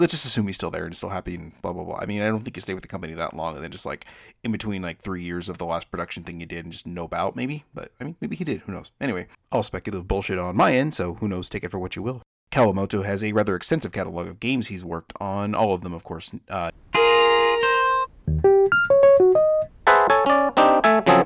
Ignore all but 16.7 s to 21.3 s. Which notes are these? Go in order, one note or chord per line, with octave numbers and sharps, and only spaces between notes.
F4 G#4 A#4 A#5
C5
D#2
G4
F6
C#5
C#5
F#4
D#5
G#4 B4 C5 E5 F#5 A5
A4 C#5 G#5
C#4 D5
C4 D4 D#4 G4
A3 A4 E5 G#5
C#3 F3 F#3 C4 G#4 A4